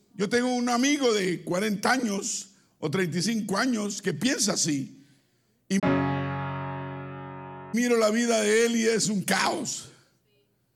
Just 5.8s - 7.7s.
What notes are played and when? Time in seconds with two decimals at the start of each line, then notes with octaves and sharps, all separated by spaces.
5.83 F#2 C#3 C#4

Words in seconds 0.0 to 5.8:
Yo tengo un amigo de 40 años o 35 años que piensa así. Y